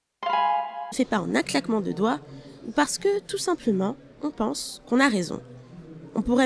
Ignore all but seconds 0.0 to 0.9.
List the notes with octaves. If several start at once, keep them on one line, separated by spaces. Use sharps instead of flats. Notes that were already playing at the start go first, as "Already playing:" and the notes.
F5 G#5 B5 C6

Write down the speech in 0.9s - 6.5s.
fait pas en un claquement de doigts ou parce que tout simplement on pense qu'on a raison. On pourrait